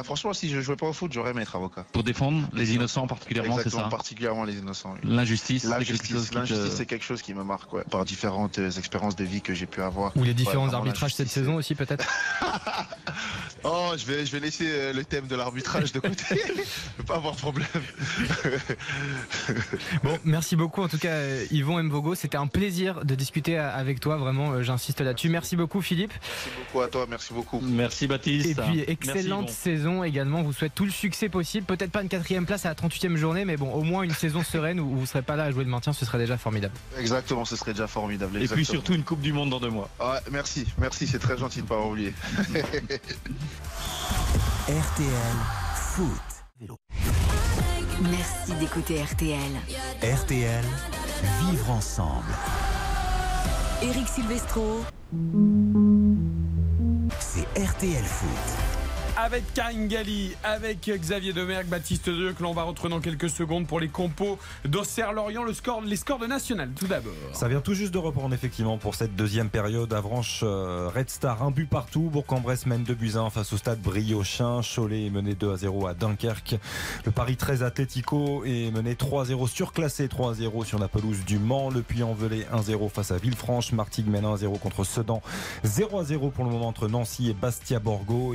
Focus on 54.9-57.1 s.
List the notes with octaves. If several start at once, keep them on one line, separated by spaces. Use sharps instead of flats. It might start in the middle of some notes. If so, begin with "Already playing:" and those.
E3
G#3
G2
G#3
E2
E3
E2
E2
A#3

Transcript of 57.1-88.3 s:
C'est RTL Foot. Avec Karine Galli, avec Xavier Demergue, Baptiste Deux, que l'on va retrouver dans quelques secondes pour les compos d'Auxerre-Lorient, le score, les scores de National tout d'abord. Ça vient tout juste de reprendre effectivement pour cette deuxième période. Avranches euh, Red Star, un but partout. Bourg-en-Bresse mène 2 buts à 1 face au stade Briochin. Cholet est mené 2 à 0 à Dunkerque. Le Paris 13 Atlético est mené 3 à 0 surclassé 3 à 0 sur la pelouse du Mans. Le Puy-en-Velay 1 0 face à Villefranche. Martigues mène 1 à 0 contre Sedan. 0 à 0 pour le moment entre Nancy et Bastia-Borgo.